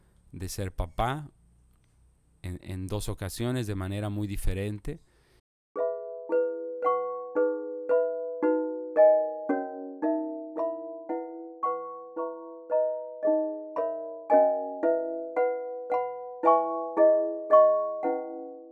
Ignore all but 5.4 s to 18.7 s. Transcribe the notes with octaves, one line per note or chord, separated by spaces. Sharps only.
G#4 B4 E5 B5
E4 G#4 B4
B4 F#5 C#6
D#4 G#4 B4
B4 E5 B5
D#4 F#4 B4
A#4 D#5 G#5
C#4 F#4 A#4 C#5
D#4 A#4 E5
E4 A#4 E5 B5
E4 B4 F#5
B4 F#5 C#6
E4 B4 E5 A#5 C#6
B4 D#5 A#5
D#4 G#4 D#5
A#4 C#5 E5 B5
C#4 F#4 A#4 D#5 G#5
E4 B4 E5
B4 F#5 B5
B4 F#5 B5
E4 B4 E5 G#5 C#6
E4 G#4 D#5
G#4 D#5 F#5 C#6
C#4 E4 B4 F#5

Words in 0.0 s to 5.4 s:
de ser papá en, dos ocasiones de manera muy diferente